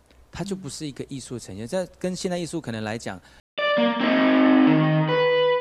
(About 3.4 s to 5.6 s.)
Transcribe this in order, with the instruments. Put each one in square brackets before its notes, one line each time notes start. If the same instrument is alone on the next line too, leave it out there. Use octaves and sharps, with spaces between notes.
[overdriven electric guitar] D5
A#3
C4 D#4
D#3
B4